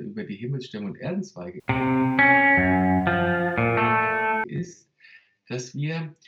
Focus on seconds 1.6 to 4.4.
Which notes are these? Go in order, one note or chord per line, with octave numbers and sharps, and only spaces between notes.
C3
C#4
F#2
F3
A#2
A3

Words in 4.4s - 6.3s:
ist, dass wir